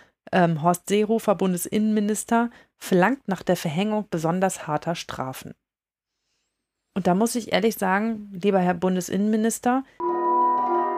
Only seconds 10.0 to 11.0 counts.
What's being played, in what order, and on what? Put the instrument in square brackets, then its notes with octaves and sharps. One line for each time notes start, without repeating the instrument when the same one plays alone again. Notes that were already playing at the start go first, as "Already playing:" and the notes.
Already playing: [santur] G#3 F4 B4
B3 D#4
B3
D#4
B3 G4
F4
D#4 G4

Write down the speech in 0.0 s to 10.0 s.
ähm, Horst Seehofer, Bundesinnenminister, verlangt nach der Verhängung besonders harter Strafen. Und da muss ich ehrlich sagen, lieber Herr Bundesinnenminister,